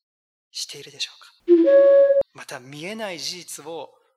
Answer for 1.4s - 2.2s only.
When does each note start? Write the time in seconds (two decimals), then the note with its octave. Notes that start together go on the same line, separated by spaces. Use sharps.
1.48 F4
1.57 E4
1.65 C#5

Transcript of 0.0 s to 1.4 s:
しているでしょうか？